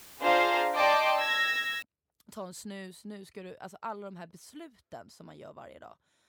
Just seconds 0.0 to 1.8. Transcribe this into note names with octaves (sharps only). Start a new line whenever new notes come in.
D4 F4 G#4 C5 F5 A#5
D5 D#5 G5 A5 C6 D6
E6 G#6 A#6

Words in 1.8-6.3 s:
ta en snus, nu ska du... Alltså alla de här besluten som man gör varje dag.